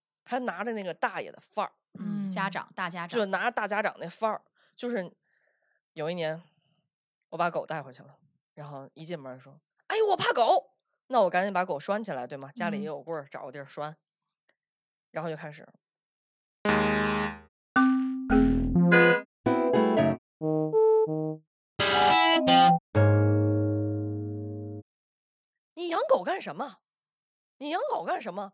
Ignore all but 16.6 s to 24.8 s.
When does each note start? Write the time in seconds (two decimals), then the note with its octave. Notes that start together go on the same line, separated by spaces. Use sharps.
16.65 D#2 G#3
17.76 C4 D6
18.30 E1 A3 C4 G#4
18.75 F3
18.92 G#3 B3 B4
19.46 B3 C4 E4 F#4
19.73 G3 A3 E4 F#4 G#4
19.97 F#2 C#3 A3 D#4 E5
20.41 D#3
20.73 A4
21.07 D#3
21.80 G3 G#4
21.92 F#5 G#5
22.10 E4
22.33 C4 D#5
22.47 F3 G5
22.95 G#2 A#3 C#5